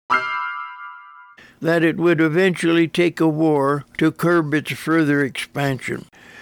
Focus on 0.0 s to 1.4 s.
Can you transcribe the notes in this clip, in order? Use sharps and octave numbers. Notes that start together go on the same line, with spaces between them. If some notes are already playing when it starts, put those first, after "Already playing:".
B5 D6 E6 F6 G6 C7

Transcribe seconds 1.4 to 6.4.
that it would eventually take a war to curb its further expansion.